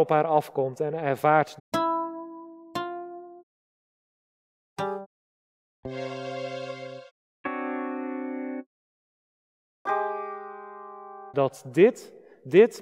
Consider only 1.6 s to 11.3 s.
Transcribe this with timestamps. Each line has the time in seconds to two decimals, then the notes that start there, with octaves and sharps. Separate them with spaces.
1.74 E4
2.75 F4
4.78 G3 G4 G#4 G#5
5.85 C3 C5 C#5 F5
7.45 C4 D4 F#4 C#5
9.85 G#3 G4 D6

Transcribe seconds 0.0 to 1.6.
op haar afkomt en ervaart